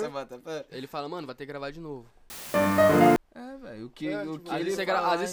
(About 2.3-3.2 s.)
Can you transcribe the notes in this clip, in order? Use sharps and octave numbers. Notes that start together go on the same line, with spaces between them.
G2 D5
D#5
D3 F3 A#3
F5